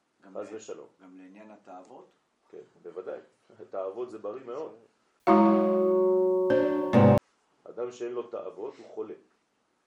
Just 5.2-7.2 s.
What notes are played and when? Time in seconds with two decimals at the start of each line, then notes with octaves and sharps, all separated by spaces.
5.27 F#3 G#3 E4 F5
6.50 D4 C5
6.93 G#2 C3 B3 D5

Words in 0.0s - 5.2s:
חס ושלום. גם לעניין התאוות? כן, בוודאי. תאוות זה בריא מאוד.